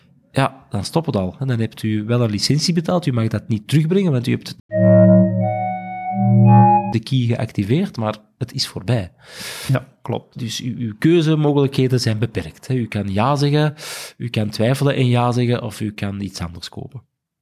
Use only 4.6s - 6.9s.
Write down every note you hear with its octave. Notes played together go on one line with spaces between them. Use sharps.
A2 F#3 D#5
F#5
A#2 G3
G#5